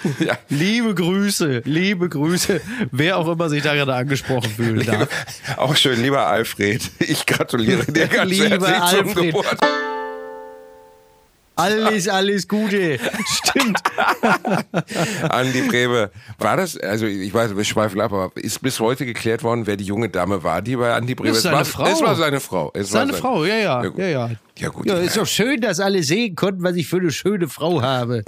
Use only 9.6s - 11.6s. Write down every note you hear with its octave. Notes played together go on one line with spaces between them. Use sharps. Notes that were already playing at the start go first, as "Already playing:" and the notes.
C4 D4 A4